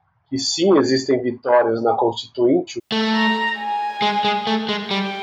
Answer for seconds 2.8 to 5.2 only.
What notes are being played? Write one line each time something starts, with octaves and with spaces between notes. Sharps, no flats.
A3
A#5
G#5
G#3
G#3
A3
G#3
G3 G5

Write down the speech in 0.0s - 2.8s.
que sim existem vitórias na Constituinte.